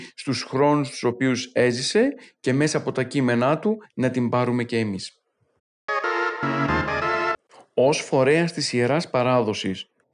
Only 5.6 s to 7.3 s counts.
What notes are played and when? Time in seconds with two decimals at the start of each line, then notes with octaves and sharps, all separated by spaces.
5.89 G#4 C#5 D#5
6.04 F4 A4 A#4
6.43 C#3 A#3 E4
6.68 D#2 G#3 F4 C5 A5
6.88 G#4 D5 D#5
7.02 F4 A4 E5